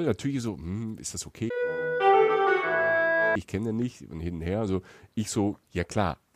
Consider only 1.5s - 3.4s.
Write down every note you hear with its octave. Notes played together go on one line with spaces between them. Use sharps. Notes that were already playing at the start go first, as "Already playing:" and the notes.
Already playing: B4
E2 D#3
G4
E2 D#3 A4
G4
F#4
A2 E3 E4
A2 E3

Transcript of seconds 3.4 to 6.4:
Ich kenne den nicht und hin und her. Also ich so, ja klar.